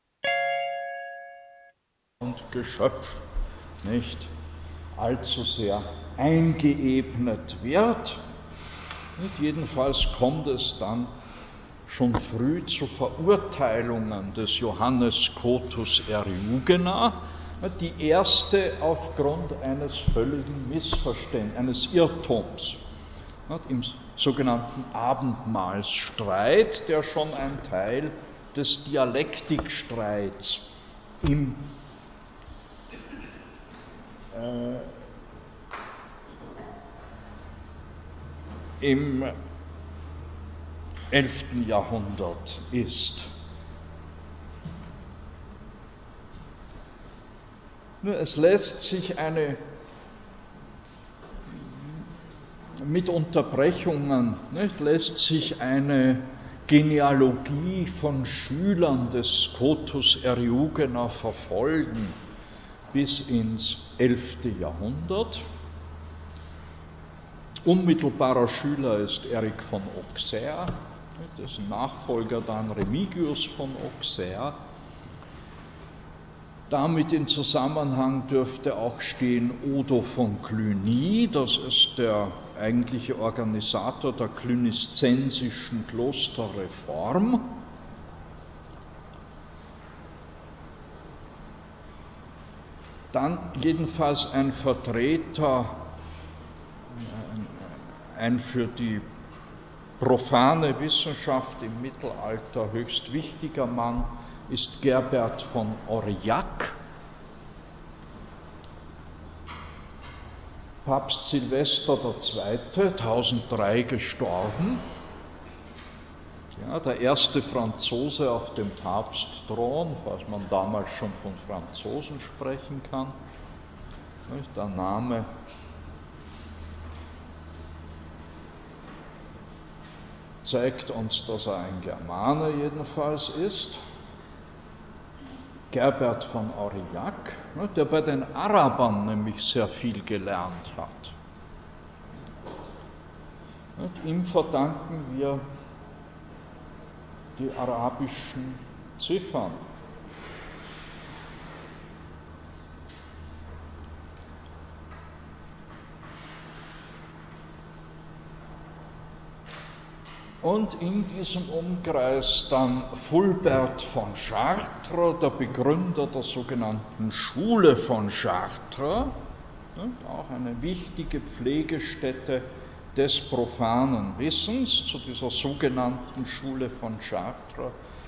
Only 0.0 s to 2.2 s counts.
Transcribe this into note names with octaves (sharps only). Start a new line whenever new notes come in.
C#5 F5